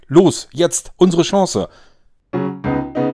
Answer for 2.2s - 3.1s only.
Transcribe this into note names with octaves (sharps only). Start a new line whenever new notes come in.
C#3 F#3 C#4
C#2 C#3 B3 D#4
C#3 B3 D#4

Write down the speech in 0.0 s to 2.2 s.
Los, jetzt, unsere Chance.